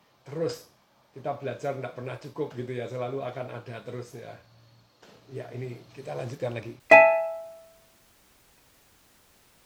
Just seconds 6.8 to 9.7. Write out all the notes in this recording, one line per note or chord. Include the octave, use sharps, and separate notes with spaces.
E5 G#5 A5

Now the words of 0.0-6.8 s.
terus kita belajar tidak pernah cukup gitu ya. Selalu akan ada terus ya. Ya ini kita lanjutkan lagi.